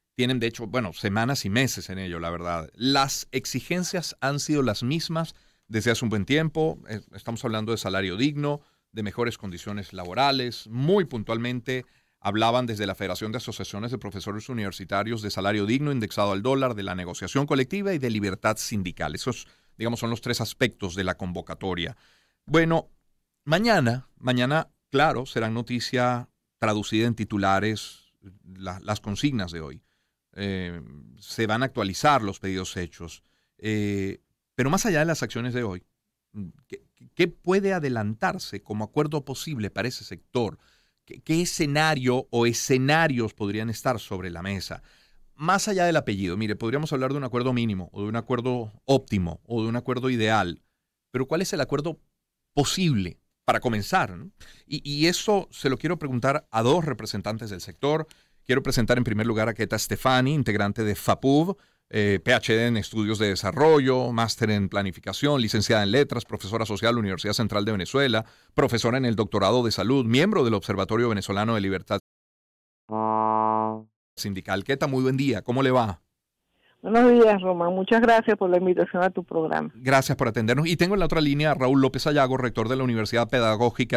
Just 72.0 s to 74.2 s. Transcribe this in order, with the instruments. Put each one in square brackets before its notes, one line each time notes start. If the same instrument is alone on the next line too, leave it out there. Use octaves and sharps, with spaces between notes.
[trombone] A2